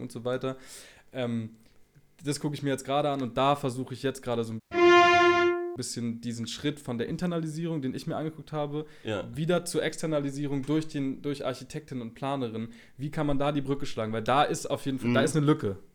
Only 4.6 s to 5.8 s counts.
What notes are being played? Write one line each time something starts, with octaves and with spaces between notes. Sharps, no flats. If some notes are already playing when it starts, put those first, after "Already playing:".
F4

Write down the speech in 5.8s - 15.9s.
bisschen diesen Schritt von der Internalisierung, den ich mir angeguckt habe, Ja. wieder zur Externalisierung durch, den, durch Architektin und Planerin. Wie kann man da die Brücke schlagen? Weil da ist auf jeden Fall, Mhm. da ist eine Lücke.